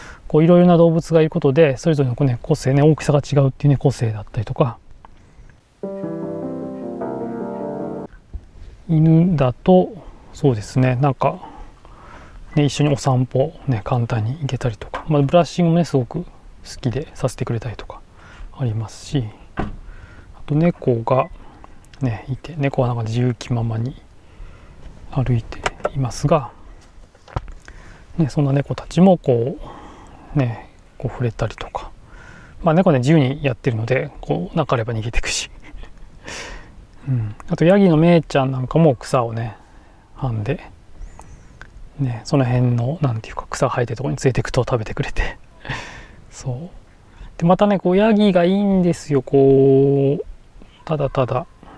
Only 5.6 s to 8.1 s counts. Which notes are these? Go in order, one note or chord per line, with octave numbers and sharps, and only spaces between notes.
G3
E3
G2
C4
G3
A#2
C2
A#3
G3
D3
E2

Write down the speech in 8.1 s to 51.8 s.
犬だとそうですねなんか、ね、一緒にお散歩ね簡単に行けたりとか、まあ、ブラッシングもねすごく好きでさせてくれたりとかありますしあと猫がねいて猫はなんか自由気ままに歩いていますがね、そんな猫たちもこうねこう触れたりとか、まあ猫ね自由にやってるのでこうなかれば逃げてくし、うん、あとヤギのめいちゃんなんかも草をね編んで。ねその辺の何て言うか草生えてるとこに連れてくと食べてくれて。そう。でまたねこうヤギがいいんですよこう。ただただ